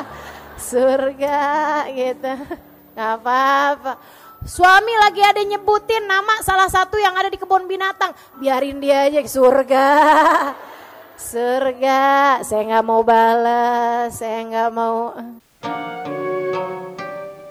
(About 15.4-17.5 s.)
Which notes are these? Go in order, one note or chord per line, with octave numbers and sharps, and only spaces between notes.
F3 A#3 D4 F5 F#5
D3 F#4 C#5
F3 F#3
G4 D5